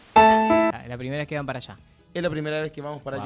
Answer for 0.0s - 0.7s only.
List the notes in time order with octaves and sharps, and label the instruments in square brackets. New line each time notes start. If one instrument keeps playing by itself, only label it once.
[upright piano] A3 [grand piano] A5
[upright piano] E4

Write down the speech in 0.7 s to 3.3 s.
La, la primera vez que van para allá. Es la primera vez que vamos para Wow.